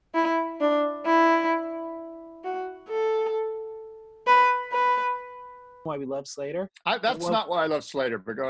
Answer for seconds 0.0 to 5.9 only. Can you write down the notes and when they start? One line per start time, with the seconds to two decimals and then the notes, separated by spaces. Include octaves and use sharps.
0.14 E4
0.61 D4
1.06 E4
2.44 F#4
2.89 A4
4.27 B4
4.73 B4